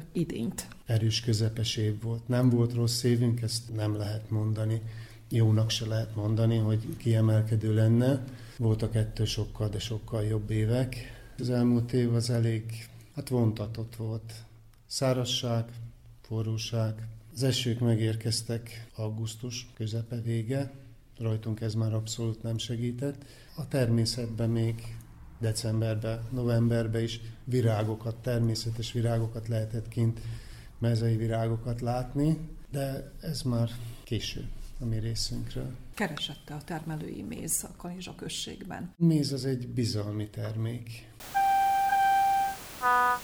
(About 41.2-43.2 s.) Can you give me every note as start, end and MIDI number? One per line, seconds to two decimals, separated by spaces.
41.36 41.90 79
41.91 42.51 79
42.83 43.13 59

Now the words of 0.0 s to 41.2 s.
idényt? Erős közepes év volt. Nem volt rossz évünk, ezt nem lehet mondani. Jónak se lehet mondani, hogy kiemelkedő lenne. Voltak ettől sokkal, de sokkal jobb évek. Az elmúlt év az elég, hát vontatott volt. Szárasság, forróság. Az esők megérkeztek augusztus közepe vége, rajtunk ez már abszolút nem segített. A természetben még decemberben, novemberben is virágokat, természetes virágokat lehetett kint mezei virágokat látni, de ez már késő a mi részünkről. Keresette a termelői méz a Kanizsa községben? Méz az egy bizalmi termék.